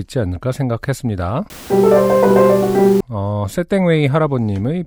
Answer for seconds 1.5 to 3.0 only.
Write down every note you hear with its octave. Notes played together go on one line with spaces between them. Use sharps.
B2 G3 G4
A4
D5
C5
C5
B2 G3 B4
C5
D5
F#4
B2 G3 G4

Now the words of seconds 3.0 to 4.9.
어, 세땡웨이 할아버님의